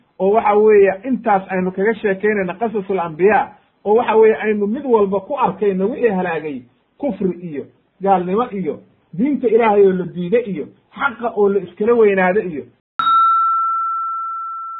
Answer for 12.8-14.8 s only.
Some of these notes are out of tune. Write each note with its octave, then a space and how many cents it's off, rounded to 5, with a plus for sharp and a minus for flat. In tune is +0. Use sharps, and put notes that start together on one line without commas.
E6 +30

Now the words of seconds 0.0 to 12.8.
oo waxa weeye intaas aynu kaga sheekaynayna qasas alambiyaa oo waxa weeye aynu mid walba ku arkayno wixii halaagay kufri iyo gaalnimo iyo diinta ilaahay oo la diide iyo xaqa oo la iskala weynaado iyo